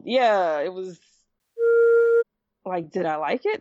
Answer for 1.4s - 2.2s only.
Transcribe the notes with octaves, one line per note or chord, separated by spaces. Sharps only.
A#4